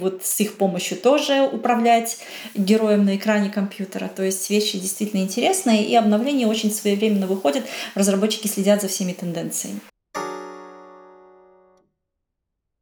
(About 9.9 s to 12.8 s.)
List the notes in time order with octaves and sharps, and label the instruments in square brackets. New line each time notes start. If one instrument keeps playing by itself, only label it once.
[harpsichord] F#3 D4 G#4 A#4 C#5 D5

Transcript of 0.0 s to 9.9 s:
вот с их помощью тоже управлять героем на экране компьютера. То есть вещи действительно интересные, и обновления очень своевременно выходят, разработчики следят за всеми тенденциями.